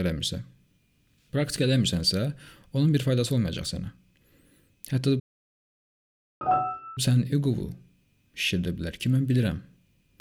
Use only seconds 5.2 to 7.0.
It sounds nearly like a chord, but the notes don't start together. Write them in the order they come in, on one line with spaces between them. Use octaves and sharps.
D#6 F#5 E6